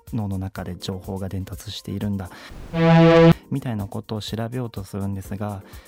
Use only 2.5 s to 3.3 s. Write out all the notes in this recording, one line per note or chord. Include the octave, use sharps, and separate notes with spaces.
E3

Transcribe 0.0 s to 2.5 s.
脳の中で情報が伝達しているんだ